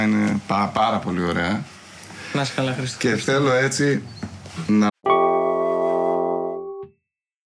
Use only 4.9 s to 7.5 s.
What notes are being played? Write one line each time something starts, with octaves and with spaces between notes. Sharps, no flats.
F2 G4 E5 C#6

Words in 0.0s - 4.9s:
είναι πάρα πολύ ωραία. Να καλά, Χριστό. Και θέλω έτσι να